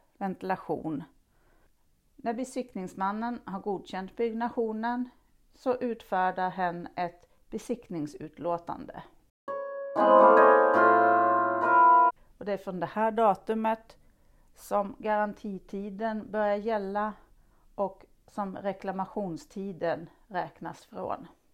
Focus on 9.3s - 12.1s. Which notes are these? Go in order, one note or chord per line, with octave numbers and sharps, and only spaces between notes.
C#5
E3 G#3 B3 C4
G3 A3 F5
C5 C#5 D#5 G#5
A2 F4 E5 C6
A#4 B4 E5 F5